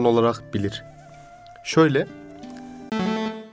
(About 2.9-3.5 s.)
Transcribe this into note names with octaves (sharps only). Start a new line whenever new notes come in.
A3
F#3
A3